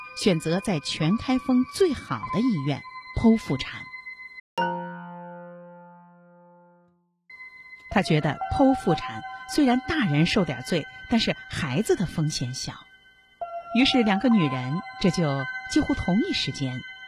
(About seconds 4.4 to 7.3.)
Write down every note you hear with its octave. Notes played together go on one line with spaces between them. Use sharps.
F3 A#5 F#6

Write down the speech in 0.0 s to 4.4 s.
选择在全开封最好的医院剖腹产。